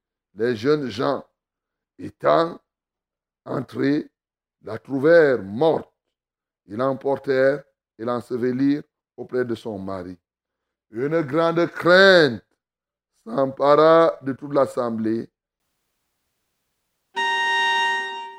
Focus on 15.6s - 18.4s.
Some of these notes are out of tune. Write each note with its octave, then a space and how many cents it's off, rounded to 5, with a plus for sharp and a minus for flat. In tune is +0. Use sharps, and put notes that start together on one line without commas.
G4 -15 A#5 +0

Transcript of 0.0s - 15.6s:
Les jeunes gens, étant entrés, la trouvèrent morte. Ils l'emportèrent et l'ensevelirent auprès de son mari. Une grande crainte s'empara de toute l'assemblée